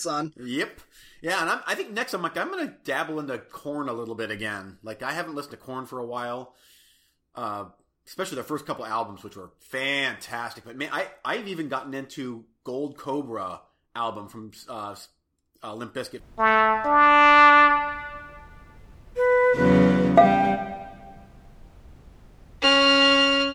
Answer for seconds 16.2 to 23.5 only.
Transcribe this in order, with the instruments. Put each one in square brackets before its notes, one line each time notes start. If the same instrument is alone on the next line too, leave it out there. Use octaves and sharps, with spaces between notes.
[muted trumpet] A3
D4
[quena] B4
[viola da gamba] E2 C#3 F#3 [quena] B4
[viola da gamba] G3 [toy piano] F5 [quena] G5
[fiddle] C#4 F6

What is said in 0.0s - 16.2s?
son. Yep. Yeah, and I'm, I think next I'm like I'm gonna dabble into Korn a little bit again. Like I haven't listened to Korn for a while, uh, especially their first couple albums, which were fantastic. But man, I I've even gotten into Gold Cobra album from uh, uh, Limp Bizkit